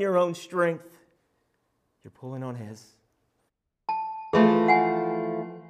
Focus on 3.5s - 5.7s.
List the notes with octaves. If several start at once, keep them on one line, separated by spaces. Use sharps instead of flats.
A5
E3 F3 A3 G#4 E5
F#5 G#5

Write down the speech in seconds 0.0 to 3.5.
your own strength, you're pulling on His.